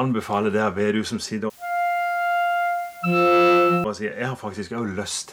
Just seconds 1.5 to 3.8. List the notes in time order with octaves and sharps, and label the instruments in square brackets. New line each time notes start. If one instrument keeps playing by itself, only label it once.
[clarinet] F5
[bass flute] F3 [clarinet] E6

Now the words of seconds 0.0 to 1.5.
anbefale der ved du som sitter